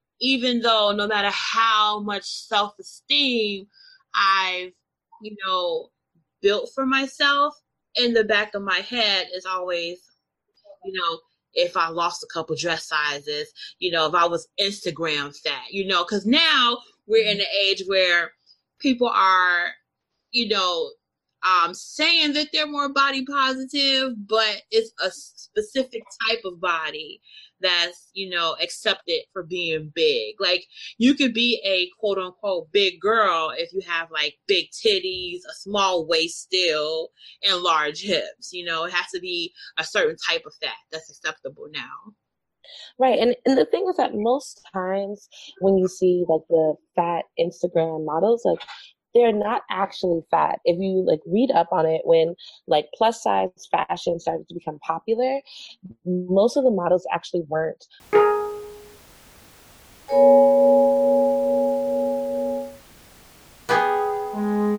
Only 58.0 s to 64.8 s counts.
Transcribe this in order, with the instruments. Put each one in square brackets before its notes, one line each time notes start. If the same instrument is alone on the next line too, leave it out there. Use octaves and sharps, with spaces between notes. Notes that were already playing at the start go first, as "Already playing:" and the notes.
[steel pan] G#4 A#4
[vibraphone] B3 A4 A#4 C#5 G#5
[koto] B3 G4 G#4
[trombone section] G#3